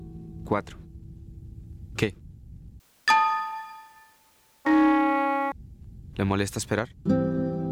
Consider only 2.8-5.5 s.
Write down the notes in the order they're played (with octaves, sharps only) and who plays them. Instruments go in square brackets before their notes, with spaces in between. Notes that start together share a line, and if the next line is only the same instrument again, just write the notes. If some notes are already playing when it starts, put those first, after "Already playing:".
[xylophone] A5 D#6 A6
[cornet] C#4 [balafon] D#4